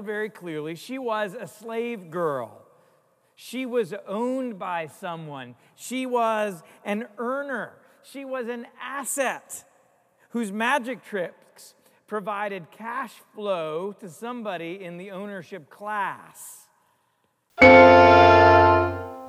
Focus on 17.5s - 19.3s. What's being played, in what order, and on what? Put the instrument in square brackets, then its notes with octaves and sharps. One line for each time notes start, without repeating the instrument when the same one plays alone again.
[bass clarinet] F#2 [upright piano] C4 C#7 [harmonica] F4 A4 [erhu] F5